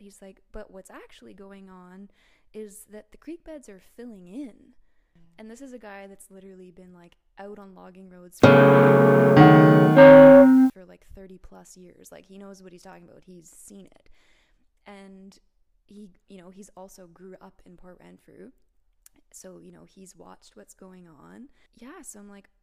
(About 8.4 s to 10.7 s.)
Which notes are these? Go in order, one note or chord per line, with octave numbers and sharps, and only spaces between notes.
C#3 F#3 A3 B3
D#3 F#5
C4 C#5 A#5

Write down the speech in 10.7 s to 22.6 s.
for like 30 plus years. Like he knows what he's talking about. He's seen it. And he, you know, he's also grew up in Port Renfrew. So, you know, he's watched what's going on. Yeah, so I'm like,